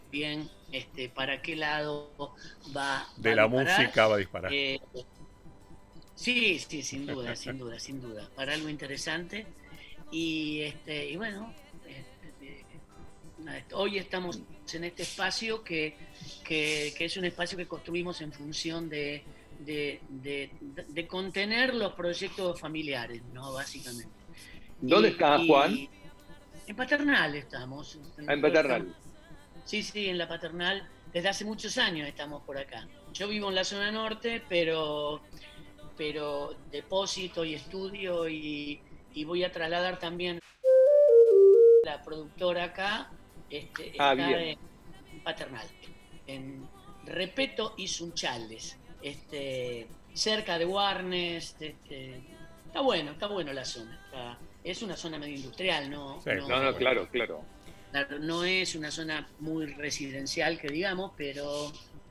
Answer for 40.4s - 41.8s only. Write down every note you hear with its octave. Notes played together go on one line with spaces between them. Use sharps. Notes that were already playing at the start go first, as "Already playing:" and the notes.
C5
D5
A#4
A#4
G4
A#4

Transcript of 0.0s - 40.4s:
bien este, para qué lado va. De la música va a disparar. Eh, sí, sí, sin duda, sin duda, sin duda. Para algo interesante. Y, este, y bueno, este, hoy estamos en este espacio que, que, es un espacio que construimos en función de, de, contener los proyectos familiares, ¿no? Básicamente. ¿Dónde está Juan? En Paternal estamos. Ah, en Paternal. Sí, sí, en la Paternal. Desde hace muchos años estamos por acá. Yo vivo en la zona norte, pero, pero depósito y estudio y, voy a trasladar también